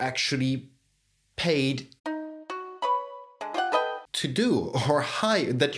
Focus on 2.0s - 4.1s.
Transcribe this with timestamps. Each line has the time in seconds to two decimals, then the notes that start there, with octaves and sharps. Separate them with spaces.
2.06 D#4
2.50 F#4
2.82 B4 C#5 B5
3.41 D3 G#3
3.54 F4 G4 C5 F#5
3.72 A4 B4 D#5 G5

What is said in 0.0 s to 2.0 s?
actually paid